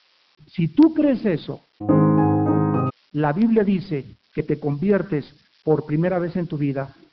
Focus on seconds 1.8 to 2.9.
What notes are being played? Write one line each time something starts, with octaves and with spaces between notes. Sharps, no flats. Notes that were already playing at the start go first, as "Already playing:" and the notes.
Already playing: G#2
D#3 G#3 C4 D#4
G#2 G#5
D#3 G#3 C4 D#4
C3 D#6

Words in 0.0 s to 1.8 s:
si tú crees eso,